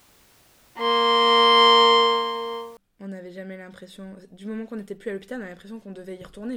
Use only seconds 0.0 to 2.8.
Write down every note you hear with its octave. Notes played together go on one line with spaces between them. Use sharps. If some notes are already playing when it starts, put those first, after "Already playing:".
A#3 C6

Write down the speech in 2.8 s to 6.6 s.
on n'avait jamais l'impression. Du moment qu'on n'était plus à l'hôpital, on avait l'impression qu'on devait y retourner.